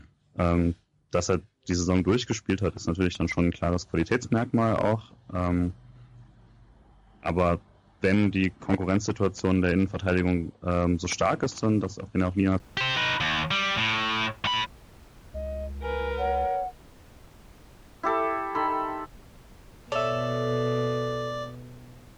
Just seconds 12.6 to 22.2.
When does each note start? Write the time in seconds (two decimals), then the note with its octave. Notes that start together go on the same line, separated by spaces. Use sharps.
12.77 G4 C5
12.97 D#4 B4
13.21 D#2
13.51 G3
13.77 A2
14.45 A2 B5
15.34 C#2 D#5
15.82 A#4 B4 G#5
16.18 C#5 F#5
18.03 E4 G4 A4
18.55 D#3 A4 B5 C6
19.92 B2 A4 C#5 D5 E5